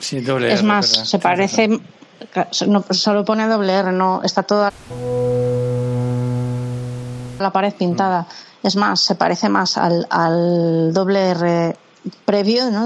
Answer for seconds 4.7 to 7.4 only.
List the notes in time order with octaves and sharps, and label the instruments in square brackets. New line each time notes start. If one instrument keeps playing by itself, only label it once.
[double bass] B2 [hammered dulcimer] E3 B3